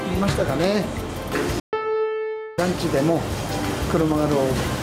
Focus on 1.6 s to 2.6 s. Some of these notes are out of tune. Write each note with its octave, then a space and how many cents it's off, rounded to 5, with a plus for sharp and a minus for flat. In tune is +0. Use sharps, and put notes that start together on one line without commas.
A4 -15